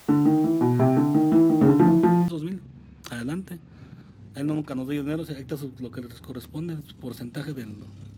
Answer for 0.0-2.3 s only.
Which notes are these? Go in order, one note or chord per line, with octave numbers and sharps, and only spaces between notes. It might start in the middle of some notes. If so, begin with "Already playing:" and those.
D3
D#3
E3
B2
C3
D3
D#3
E3
D#3
C#3
D3
F3
E3
F3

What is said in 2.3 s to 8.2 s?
2000, adelante. Él nunca nos dio dinero, ahí está lo que les corresponde, el porcentaje del...